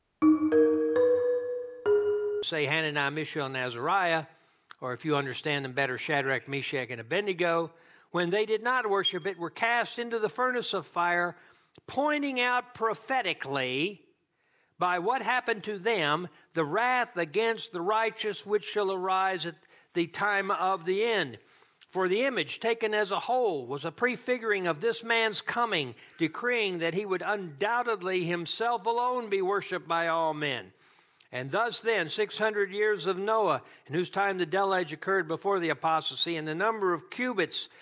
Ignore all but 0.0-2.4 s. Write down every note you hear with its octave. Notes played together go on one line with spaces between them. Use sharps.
D#4
A#4
B4
G#4